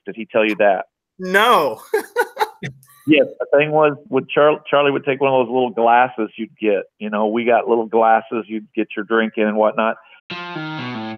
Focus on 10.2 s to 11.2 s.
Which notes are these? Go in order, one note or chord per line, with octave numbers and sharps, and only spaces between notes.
F3
D#3
B2
A2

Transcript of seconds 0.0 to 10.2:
Did he tell you that? No. yes, the thing was, would Char- Charlie would take one of those little glasses you'd get. You know, we got little glasses you'd get your drink in and whatnot.